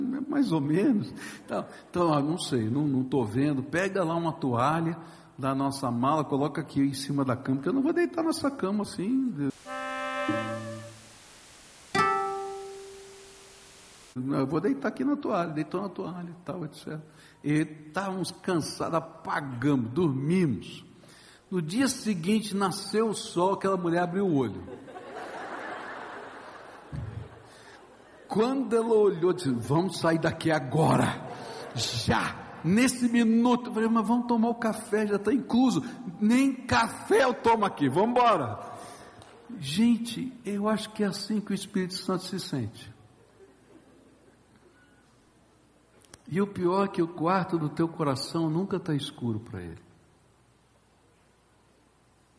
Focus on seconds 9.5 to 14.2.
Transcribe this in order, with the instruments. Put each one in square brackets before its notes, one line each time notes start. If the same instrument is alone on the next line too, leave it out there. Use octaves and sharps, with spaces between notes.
[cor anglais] C4 [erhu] D5
[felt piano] A2
[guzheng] G4 A4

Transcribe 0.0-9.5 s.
é mais ou menos. Então, então ah, não sei, não estou vendo. Pega lá uma toalha da nossa mala, coloca aqui em cima da cama, porque eu não vou deitar nessa cama assim,